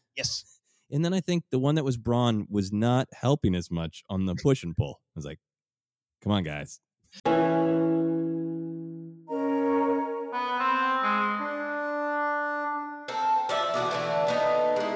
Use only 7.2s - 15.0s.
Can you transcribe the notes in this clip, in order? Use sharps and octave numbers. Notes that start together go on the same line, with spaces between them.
E3 C#4
C#4 A#4 D#5 A#5
B3
C4
G#3
D4
C4 A4 A#4
F3 D5 E5
B2 D3 E3 F#5
D3 E3 A3
A3 B3 D#4
G#3 E4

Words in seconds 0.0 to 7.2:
Yes. And then I think the one that was brawn was not helping as much on the push and pull. I was like, "Come on, guys.